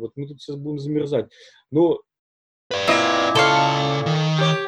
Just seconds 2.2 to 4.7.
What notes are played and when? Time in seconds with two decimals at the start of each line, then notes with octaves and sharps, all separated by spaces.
2.71 B4 D5
2.88 A#2 C4 E4 D#5
3.35 C#3 A4 C#5 F5 C6
4.06 D#3
4.38 G4 C#5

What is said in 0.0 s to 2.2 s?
Вот мы тут сейчас будем замерзать. Ну,